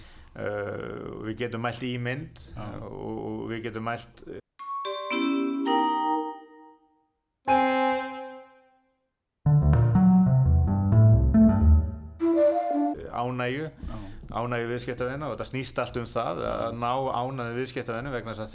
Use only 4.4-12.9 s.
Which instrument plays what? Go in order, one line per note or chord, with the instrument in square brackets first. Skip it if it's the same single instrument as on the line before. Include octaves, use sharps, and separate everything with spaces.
[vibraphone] C#6
G4 D5 C6
B3 C#4 E4 G4
D#4 A#4 G5 A#5
[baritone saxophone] C4 [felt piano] G#5 D#7
[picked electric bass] D3
D2
A#2
F#3
C3
E2
G2
A2
C2
A3
G2
D#2
[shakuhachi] E4
D5
F5
D4